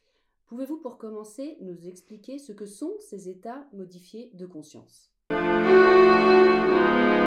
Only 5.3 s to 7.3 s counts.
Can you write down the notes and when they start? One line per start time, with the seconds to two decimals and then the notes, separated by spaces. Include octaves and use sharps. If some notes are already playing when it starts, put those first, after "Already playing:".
Already playing: F3 A3 D4
5.65 F#4
6.67 F3 G#3 B3 D#4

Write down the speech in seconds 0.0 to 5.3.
Pouvez-vous pour commencer nous expliquer ce que sont ces états modifiés de conscience?